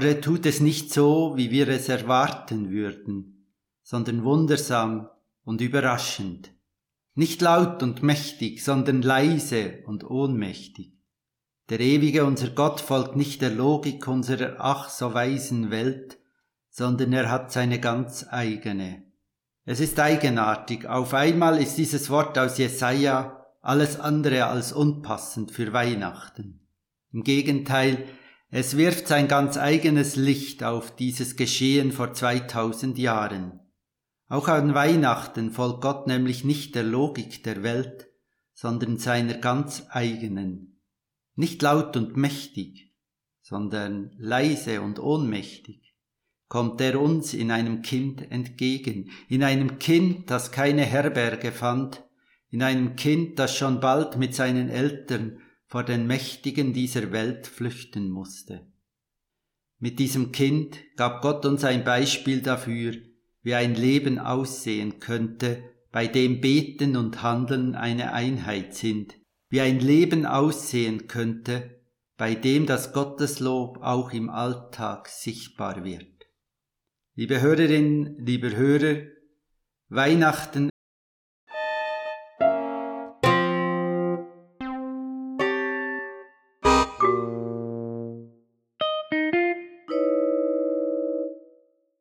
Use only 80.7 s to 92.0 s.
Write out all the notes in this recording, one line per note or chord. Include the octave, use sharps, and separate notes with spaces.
D#5 A5
A#3 C#4 E5 F5
F3 C4
C4
G4 C#5 A5
C2 G3 C4 G#4 A#4 B4 D#5
A#2 F#4 G4 D6
D#5
D#4
F4
D#4 E4 B4 C#5 D#5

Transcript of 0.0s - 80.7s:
er tut es nicht so, wie wir es erwarten würden, sondern wundersam und überraschend. Nicht laut und mächtig, sondern leise und ohnmächtig. Der ewige unser Gott folgt nicht der Logik unserer ach so weisen Welt, sondern er hat seine ganz eigene. Es ist eigenartig, auf einmal ist dieses Wort aus Jesaja alles andere als unpassend für Weihnachten. Im Gegenteil, es wirft sein ganz eigenes Licht auf dieses Geschehen vor 2000 Jahren. Auch an Weihnachten folgt Gott nämlich nicht der Logik der Welt, sondern seiner ganz eigenen. Nicht laut und mächtig, sondern leise und ohnmächtig kommt er uns in einem Kind entgegen, in einem Kind, das keine Herberge fand, in einem Kind, das schon bald mit seinen Eltern vor den Mächtigen dieser Welt flüchten musste. Mit diesem Kind gab Gott uns ein Beispiel dafür, wie ein Leben aussehen könnte, bei dem Beten und Handeln eine Einheit sind, wie ein Leben aussehen könnte, bei dem das Gotteslob auch im Alltag sichtbar wird. Liebe Hörerinnen, lieber Hörer, Weihnachten